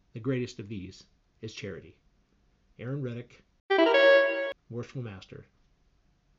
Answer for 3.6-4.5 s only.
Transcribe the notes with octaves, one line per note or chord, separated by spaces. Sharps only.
G4
E4
A#4
C#5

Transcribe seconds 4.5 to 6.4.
Worshipful Master.